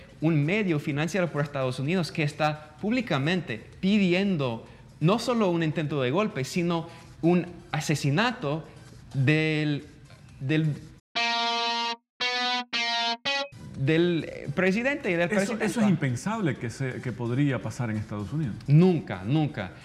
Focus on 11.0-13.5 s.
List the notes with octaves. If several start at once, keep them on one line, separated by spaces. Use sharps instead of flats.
A#3
B3
A#3
C#4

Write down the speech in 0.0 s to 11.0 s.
un medio financiado por Estados Unidos que está públicamente pidiendo no solo un intento de golpe, sino un asesinato del del,